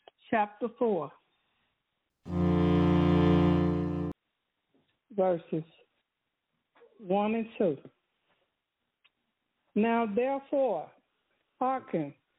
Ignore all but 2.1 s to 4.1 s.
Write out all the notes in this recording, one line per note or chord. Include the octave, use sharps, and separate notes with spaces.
F2 D3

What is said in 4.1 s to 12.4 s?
verses 1 and 2. Now therefore, hearken,